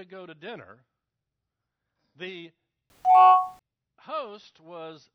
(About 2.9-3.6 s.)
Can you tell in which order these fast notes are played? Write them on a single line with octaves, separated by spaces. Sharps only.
F#5 A5 C#6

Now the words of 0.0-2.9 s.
go to dinner. The